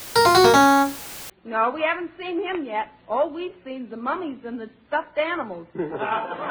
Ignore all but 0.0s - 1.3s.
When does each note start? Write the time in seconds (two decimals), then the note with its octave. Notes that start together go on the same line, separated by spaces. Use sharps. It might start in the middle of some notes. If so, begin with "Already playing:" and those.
0.16 A#4
0.25 F4
0.35 F#4
0.44 A#3
0.54 C#4